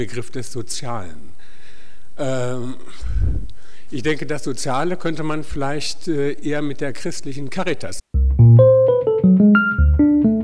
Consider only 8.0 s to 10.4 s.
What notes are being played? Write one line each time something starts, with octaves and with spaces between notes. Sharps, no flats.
C2
A#2
C5
B4
A4
F#3
G#3
F6
D2
D4
A3